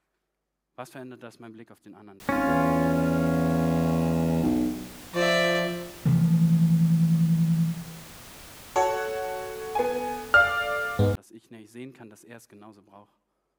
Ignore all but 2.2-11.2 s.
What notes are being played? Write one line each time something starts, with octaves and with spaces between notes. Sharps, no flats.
G#1 C#4 F4
E2
B1
F3 D5 E5
C3 E3 F3 A3
F#4 A4 C#5 F#5
B3 G#5
D5 F5 F6
G#2 B3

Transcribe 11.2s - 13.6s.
Dass ich nicht sehen kann, dass er es genauso braucht.